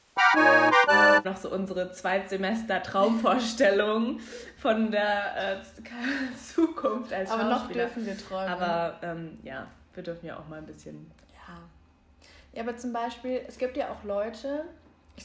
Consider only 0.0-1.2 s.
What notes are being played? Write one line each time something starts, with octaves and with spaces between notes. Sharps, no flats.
F#5 G5 A#5 B5 D6 F6
A#2 D#4 C#5 G#5
B4 G5 A#5 C6 D6
G#2 G3 D5 A5 F#6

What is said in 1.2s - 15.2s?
noch so unsere Zweitsemester-Traumvorstellung von der äh, Zukunft als Aber noch dürfen wir träumen. Aber ähm, ja, wir dürfen ja auch mal ein bisschen. Ja. Ja, aber zum Beispiel, es gibt ja auch Leute, ich